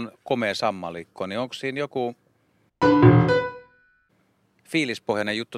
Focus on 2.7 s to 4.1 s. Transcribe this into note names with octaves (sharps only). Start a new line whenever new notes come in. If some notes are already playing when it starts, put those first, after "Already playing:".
D3 B4 B5
E1
B4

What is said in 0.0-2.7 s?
on komea sammalikko, niin onko siinä joku